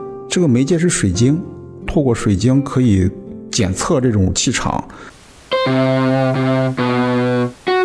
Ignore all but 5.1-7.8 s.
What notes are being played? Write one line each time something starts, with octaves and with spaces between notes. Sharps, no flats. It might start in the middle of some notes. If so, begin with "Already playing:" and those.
C5
C3
C3
B2
F#4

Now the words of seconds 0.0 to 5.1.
这个媒介是水晶，透过水晶可以检测这种气场。